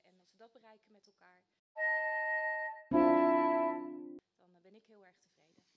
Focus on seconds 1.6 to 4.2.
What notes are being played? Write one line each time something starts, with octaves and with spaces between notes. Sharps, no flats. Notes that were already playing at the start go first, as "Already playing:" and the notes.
D#5 A5
C4 D4 E4 F4 E5 A5